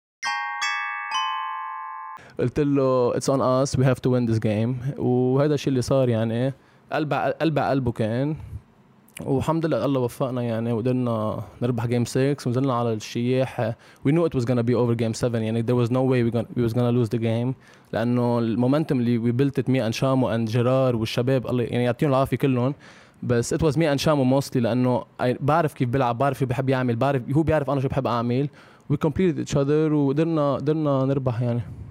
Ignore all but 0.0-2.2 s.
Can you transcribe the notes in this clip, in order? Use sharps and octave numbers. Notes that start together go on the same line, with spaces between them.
G#5 A#5 C#6 G6 A#6 C7
D6 G#6 A6 B6 C#7 E7
A5 C6